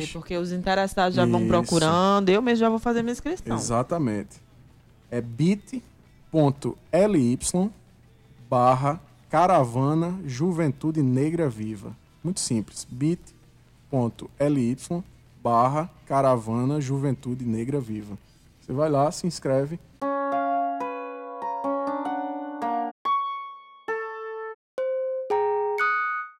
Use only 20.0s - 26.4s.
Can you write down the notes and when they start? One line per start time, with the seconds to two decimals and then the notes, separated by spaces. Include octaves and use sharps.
20.02 C#4
20.32 F5
20.80 B4
21.42 A#5
21.64 C#4
21.87 D4
22.05 F#5
22.62 A#3
23.05 C#6
23.88 A4
24.78 C5
25.30 G#4 G5 A#5
25.78 D#6 F#6 C#7